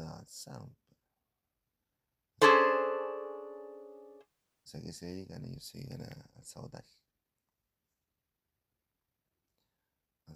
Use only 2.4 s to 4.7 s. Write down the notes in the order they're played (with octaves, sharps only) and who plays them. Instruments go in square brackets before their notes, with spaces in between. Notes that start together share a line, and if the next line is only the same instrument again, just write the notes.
[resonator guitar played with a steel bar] C#4 D4 G#4 A4 C5